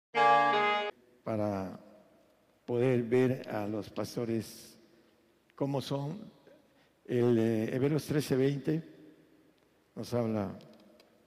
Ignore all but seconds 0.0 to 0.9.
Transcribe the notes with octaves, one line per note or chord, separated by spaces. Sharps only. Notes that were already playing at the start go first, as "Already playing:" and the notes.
D3 A#3 G#5
G#3 G#4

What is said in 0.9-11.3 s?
para poder ver a los pastores cómo son El eh, Hebreos 13:20 nos habla